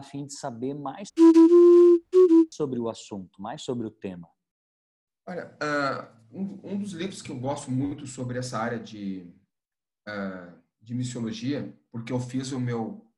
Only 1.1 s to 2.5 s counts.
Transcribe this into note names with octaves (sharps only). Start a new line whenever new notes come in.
E4
E4
F4
F#4
E4